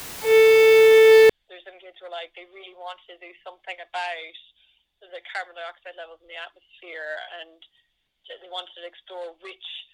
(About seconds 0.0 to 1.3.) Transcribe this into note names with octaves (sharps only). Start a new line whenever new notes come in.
A4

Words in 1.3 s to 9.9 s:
there's some kids who were like, they really wanted to do something about the carbon dioxide levels in the atmosphere and they wanted to explore which